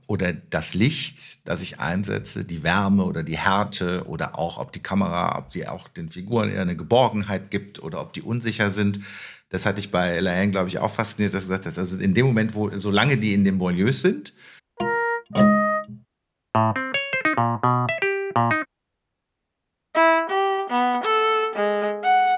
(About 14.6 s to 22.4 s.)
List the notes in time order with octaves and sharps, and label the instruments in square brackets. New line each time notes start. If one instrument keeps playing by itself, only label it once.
[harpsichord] F4 [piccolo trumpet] A#4
[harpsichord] C#2 G#2 C#3 [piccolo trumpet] D#5
[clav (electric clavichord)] A2
C4
C#5
C5
D#4
A#2
B2
E5
G4
A#2
D#4
[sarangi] E4
G4
B3
A4
G#3
F#5